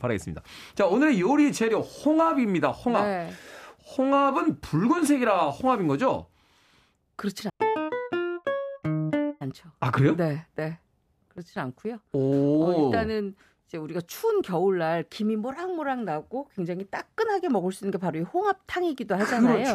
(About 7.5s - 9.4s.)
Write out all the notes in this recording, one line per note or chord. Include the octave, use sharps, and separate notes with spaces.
A4
D#4
B4
F4
C#5
D#3
D4